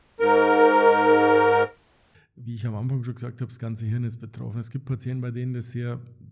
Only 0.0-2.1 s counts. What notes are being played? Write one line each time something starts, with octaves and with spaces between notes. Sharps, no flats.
G#2 A#4